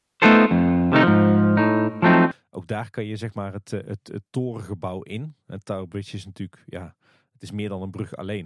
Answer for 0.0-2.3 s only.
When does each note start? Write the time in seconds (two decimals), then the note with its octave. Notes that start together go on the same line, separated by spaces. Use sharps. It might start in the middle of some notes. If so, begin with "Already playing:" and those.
0.22 A3 B3 D#4 F4 A4 C5
0.51 F2
0.92 C3 D#3 A3 D#4
1.03 G#2 F3
1.57 A2 D#4
2.02 F3 F#3 A3 C4 D#4